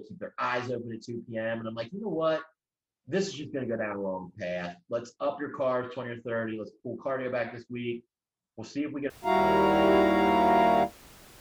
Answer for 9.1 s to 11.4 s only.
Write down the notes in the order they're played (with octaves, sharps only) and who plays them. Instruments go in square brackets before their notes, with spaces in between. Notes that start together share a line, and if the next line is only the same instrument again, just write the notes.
[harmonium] D#2 G3 E4 F#4 F5 A#5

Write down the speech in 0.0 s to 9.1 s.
keep their eyes open at 2 p.m. And I'm like, you know what? This is just going to go down a long path. Let's up your carbs 20 or 30. Let's pull cardio back this week. We'll see if we get